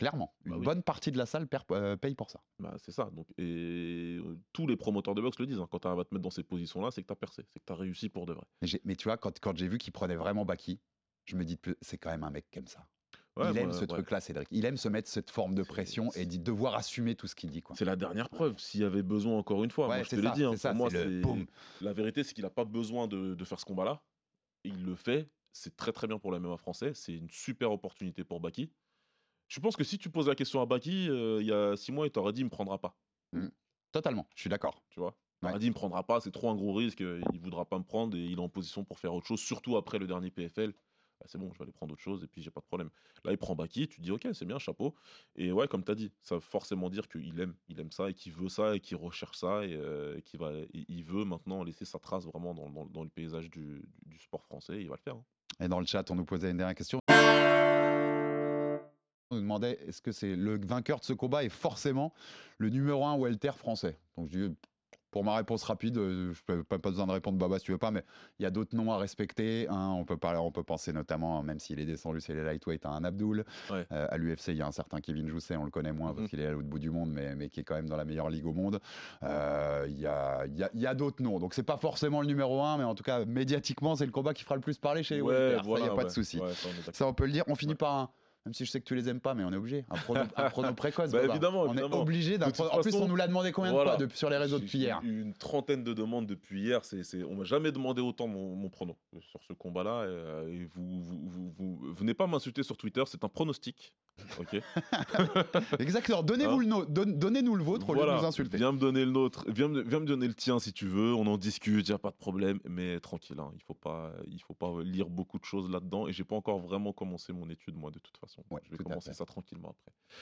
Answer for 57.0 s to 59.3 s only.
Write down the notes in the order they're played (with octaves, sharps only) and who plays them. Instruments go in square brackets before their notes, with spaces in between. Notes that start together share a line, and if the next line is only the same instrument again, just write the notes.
[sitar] D3 A3 F4